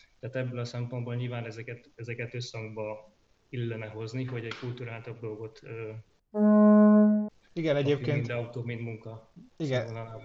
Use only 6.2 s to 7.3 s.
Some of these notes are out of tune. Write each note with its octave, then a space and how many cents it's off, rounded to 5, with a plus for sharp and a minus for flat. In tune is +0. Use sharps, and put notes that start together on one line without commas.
G#3 +25